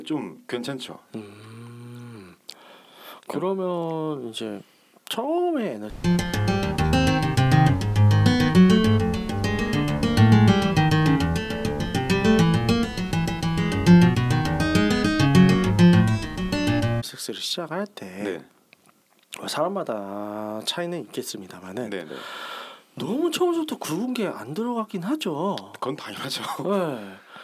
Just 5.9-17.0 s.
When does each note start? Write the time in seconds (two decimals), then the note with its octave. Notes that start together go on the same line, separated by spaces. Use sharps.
6.04 F3
6.19 F3
6.33 G#2
6.48 G3
6.63 D#2
6.78 D#2
6.93 C4
7.07 D#3
7.22 C3
7.37 C3
7.51 D#3
7.66 F#2
7.81 G#2
7.96 G#2
8.11 D#3
8.26 B3
8.40 D#3
8.55 F#3
8.70 A3
8.84 G#2
9.00 F2
9.14 F#3
9.29 G2
9.44 G#3
9.59 A#3
9.73 D3
9.88 D2
10.03 A#3
10.17 A2
10.32 G#3
10.48 G3
10.62 E3
10.76 D#3
10.91 D#3
11.06 C#3
11.20 E2
11.36 A3
11.50 E2
11.65 D2
11.80 F3
11.95 C3
12.10 G3
12.24 A3
12.39 E3
12.54 A#2
12.69 A#3
12.83 B3
12.97 F#3
13.13 E3
13.27 E3
13.42 E3
13.57 G#3
13.72 F#2
13.86 F3
14.01 B2
14.16 B2
14.30 D#3
14.45 E2
14.60 D#4
14.75 G#3
14.90 B3
15.04 D#4
15.19 C#3
15.35 F#3
15.49 A#3
15.64 G#2
15.79 F3
15.93 A2
16.07 E4
16.22 D#3
16.37 F#3
16.52 D4
16.67 A#2
16.82 A#2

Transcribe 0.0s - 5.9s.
좀 괜찮죠. 음. 그러면 이제 처음에 애널